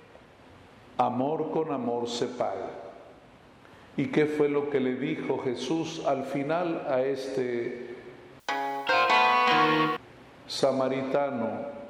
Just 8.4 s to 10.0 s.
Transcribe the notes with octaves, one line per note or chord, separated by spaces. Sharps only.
C#3
F4 A#4 C5 F#5
A3 B3 F5 C#6
D#3 A#3 B3 F4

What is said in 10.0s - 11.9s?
samaritano?